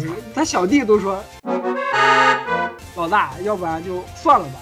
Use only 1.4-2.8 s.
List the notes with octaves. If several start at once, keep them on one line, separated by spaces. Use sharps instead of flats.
F#3 A3 B3 C#4
F#3 B3 F#4
C5 C#5
C3 G#4 A4 G#5 A#5 F#6
F2 A#3 B4